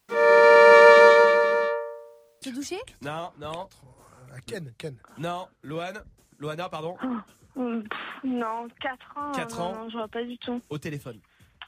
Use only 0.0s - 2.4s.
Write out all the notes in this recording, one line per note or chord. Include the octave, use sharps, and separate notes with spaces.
A#4 D5